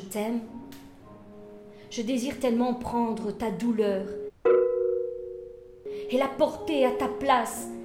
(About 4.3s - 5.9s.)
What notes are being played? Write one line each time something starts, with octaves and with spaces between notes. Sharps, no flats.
F#4 A#4 B4